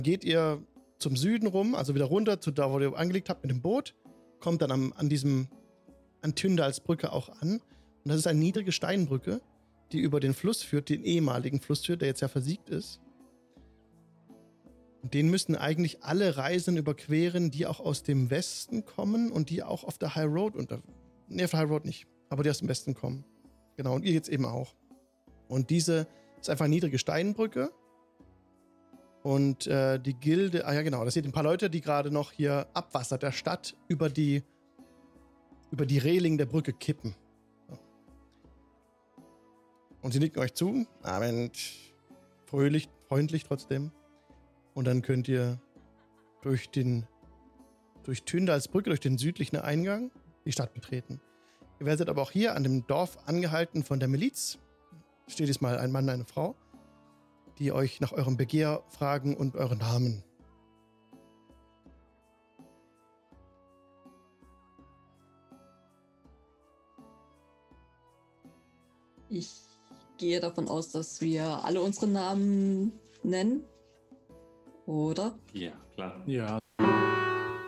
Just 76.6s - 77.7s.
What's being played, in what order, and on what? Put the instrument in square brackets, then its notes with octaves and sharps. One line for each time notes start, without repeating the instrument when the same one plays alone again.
[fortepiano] A2 G3 [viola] F#4